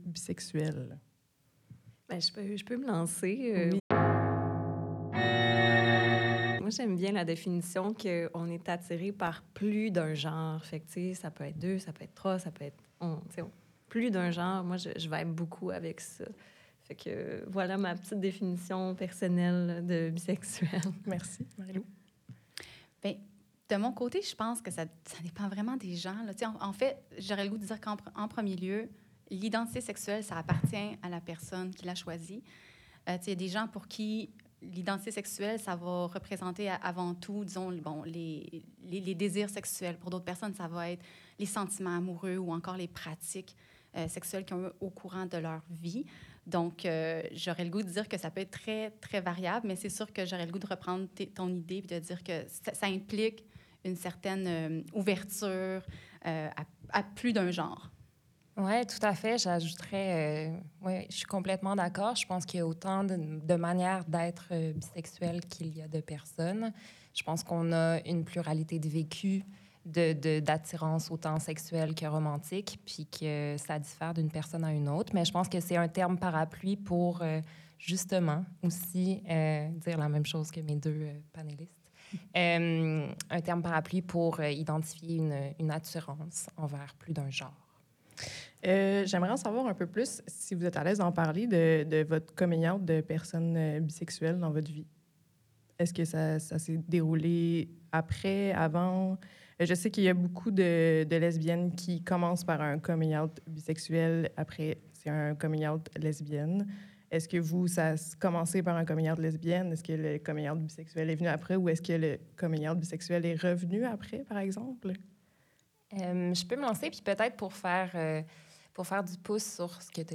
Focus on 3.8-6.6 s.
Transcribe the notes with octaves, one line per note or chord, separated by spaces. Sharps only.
G#1 E2
A#2 F#4 A#6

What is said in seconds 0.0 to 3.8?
bisexuelle? Ben, je, peux, je peux me lancer. Euh,